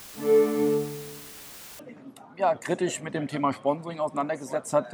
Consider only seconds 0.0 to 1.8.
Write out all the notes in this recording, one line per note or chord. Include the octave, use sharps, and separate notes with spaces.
D3 A3 D4 A4